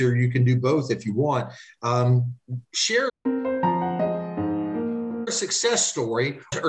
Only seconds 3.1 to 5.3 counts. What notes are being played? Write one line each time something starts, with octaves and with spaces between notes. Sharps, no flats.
C4 A#4
C5
F3 A#5
F#5
G#3 D#5
G#2
A#3
A#3